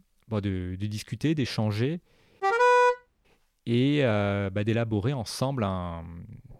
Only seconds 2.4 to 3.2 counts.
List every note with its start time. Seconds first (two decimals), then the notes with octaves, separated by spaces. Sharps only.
2.43 G4
2.51 A#4
2.59 B4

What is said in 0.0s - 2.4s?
de, discuter, d'échanger